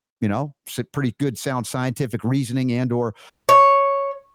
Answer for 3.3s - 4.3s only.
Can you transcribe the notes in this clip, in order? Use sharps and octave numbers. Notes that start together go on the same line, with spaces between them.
C#5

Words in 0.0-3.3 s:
you know, pretty good sound scientific reasoning and or